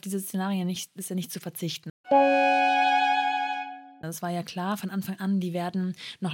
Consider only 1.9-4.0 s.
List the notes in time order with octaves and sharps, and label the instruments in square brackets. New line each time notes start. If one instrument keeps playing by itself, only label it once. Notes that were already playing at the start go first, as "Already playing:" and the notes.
[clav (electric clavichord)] C#4 [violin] F#5 G#5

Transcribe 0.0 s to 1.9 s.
diese Szenarien nicht, ist ja nicht zu verzichten.